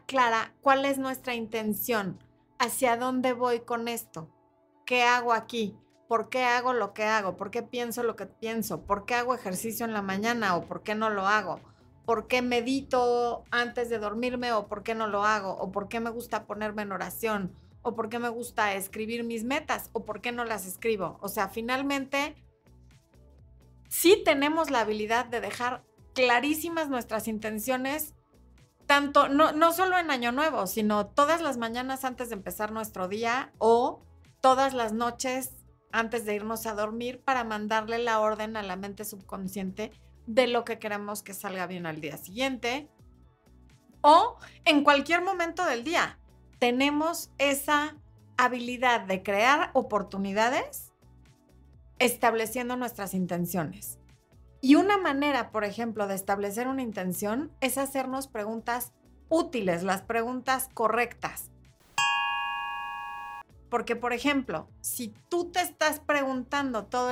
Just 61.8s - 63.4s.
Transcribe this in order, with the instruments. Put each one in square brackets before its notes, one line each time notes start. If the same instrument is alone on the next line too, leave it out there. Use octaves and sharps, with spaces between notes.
[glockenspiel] G#5 A#5 C#6 G#6 D#7 F7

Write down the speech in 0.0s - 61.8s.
clara cuál es nuestra intención, hacia dónde voy con esto, qué hago aquí, por qué hago lo que hago, por qué pienso lo que pienso, por qué hago ejercicio en la mañana o por qué no lo hago, por qué medito antes de dormirme o por qué no lo hago, o por qué me gusta ponerme en oración, o por qué me gusta escribir mis metas o por qué no las escribo. O sea, finalmente sí tenemos la habilidad de dejar clarísimas nuestras intenciones, tanto, no, no solo en Año Nuevo, sino todas las mañanas antes de empezar nuestro día o todas las noches antes de irnos a dormir para mandarle la orden a la mente subconsciente de lo que queremos que salga bien al día siguiente o en cualquier momento del día. Tenemos esa habilidad de crear oportunidades estableciendo nuestras intenciones. Y una manera, por ejemplo, de establecer una intención es hacernos preguntas útiles, las preguntas correctas.